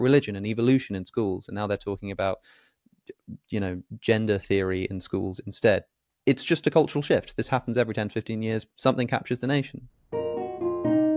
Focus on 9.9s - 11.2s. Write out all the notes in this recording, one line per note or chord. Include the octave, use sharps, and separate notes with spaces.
F2 A#4
F2 F#4
F2 F4
C3 D#4